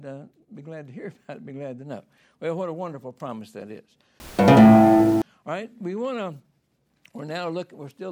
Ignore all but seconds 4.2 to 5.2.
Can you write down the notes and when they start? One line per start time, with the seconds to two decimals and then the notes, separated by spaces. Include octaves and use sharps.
4.39 G2
4.48 C#3
4.57 A2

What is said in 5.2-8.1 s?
All right, we want to, we're now looking, we're still